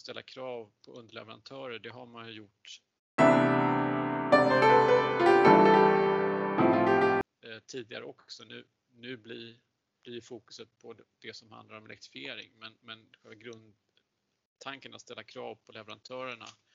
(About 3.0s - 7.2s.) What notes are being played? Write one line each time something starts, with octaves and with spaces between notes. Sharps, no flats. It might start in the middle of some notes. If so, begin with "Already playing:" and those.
D2 C3 E3 B3 D4 E5
E1 D2 C3 D5
C5
A4
B4
B4
F4
G4
G1 G2 E3 A4
A4
G4
B1 A2 F3 C4 E4
F4
G4
G4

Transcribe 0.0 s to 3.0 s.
ställa krav på underleverantörer, det har man ju gjort